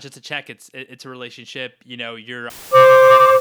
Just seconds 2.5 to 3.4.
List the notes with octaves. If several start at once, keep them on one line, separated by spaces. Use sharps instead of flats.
C5 D6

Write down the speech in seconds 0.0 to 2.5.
just a check it's it's a relationship you know you're